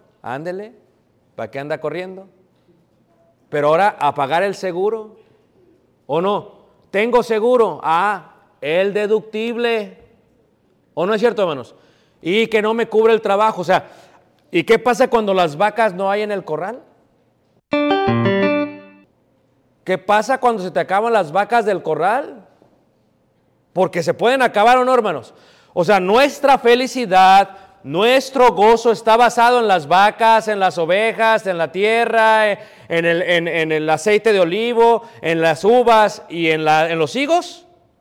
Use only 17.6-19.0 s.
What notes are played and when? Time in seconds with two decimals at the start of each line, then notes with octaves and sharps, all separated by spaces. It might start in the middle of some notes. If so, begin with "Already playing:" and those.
17.73 D4
17.91 G4
18.08 A#2
18.25 G3
18.43 D4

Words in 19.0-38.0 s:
¿Qué pasa cuando se te acaban las vacas del corral? Porque se pueden acabar o no, hermanos. O sea, nuestra felicidad, nuestro gozo está basado en las vacas, en las ovejas, en la tierra, en el, en el aceite de olivo, en las uvas y en, la- en los higos.